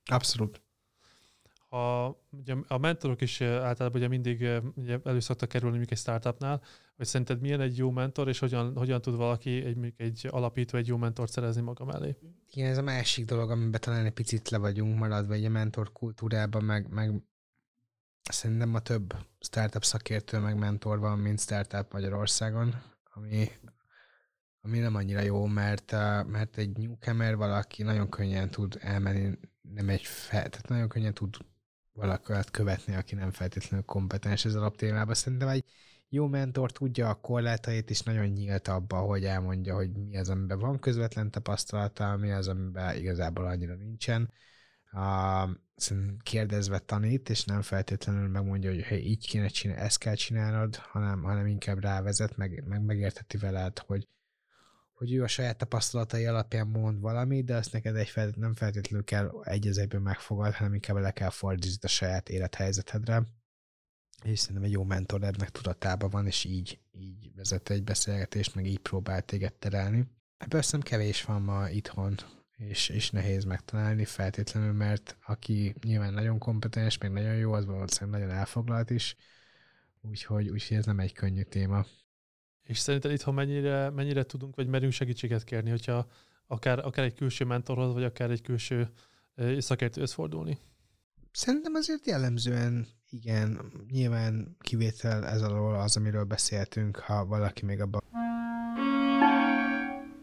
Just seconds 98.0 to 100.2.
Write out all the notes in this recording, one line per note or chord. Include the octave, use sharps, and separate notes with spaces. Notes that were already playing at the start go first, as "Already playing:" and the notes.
A#3
C#4
D#4 C#5 F#5 G5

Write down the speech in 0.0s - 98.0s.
Abszolút a, ugye a mentorok is általában ugye mindig ugye elő szoktak kerülni mondjuk egy startupnál, hogy szerinted milyen egy jó mentor, és hogyan, hogyan tud valaki egy, egy alapító egy jó mentort szerezni maga mellé? Igen, ez a másik dolog, amiben talán egy picit le vagyunk maradva egy a mentor kultúrában, meg, meg szerintem a több startup szakértő meg mentor van, mint startup Magyarországon, ami, ami nem annyira jó, mert, mert egy newcomer valaki nagyon könnyen tud elmenni, nem egy fel, tehát nagyon könnyen tud valakit követni, aki nem feltétlenül kompetens ez alaptémában. Szerintem egy jó mentor tudja a korlátait, és nagyon nyílt abba, hogy elmondja, hogy mi az, amiben van közvetlen tapasztalata, mi az, amiben igazából annyira nincsen. Uh, kérdezve tanít, és nem feltétlenül megmondja, hogy hey, így kéne csinálni, ezt kell csinálnod, hanem, hanem inkább rávezet, meg, meg megérteti veled, hogy hogy ő a saját tapasztalatai alapján mond valami, de azt neked egy fel, nem feltétlenül kell egy az egyben megfogad, hanem inkább le kell fordítani a saját élethelyzetedre. És szerintem egy jó mentor ebnek tudatában van, és így, így vezet egy beszélgetést, meg így próbál téged terelni. Ebből azt kevés van ma itthon, és, és nehéz megtalálni feltétlenül, mert aki nyilván nagyon kompetens, meg nagyon jó, az valószínűleg nagyon elfoglalt is, úgyhogy, úgyhogy ez nem egy könnyű téma. És szerinted itthon mennyire, mennyire tudunk, vagy merünk segítséget kérni, hogyha akár, akár egy külső mentorhoz, vagy akár egy külső szakértőhöz fordulni? Szerintem azért jellemzően igen, nyilván kivétel ez alól az, amiről beszéltünk, ha valaki még abban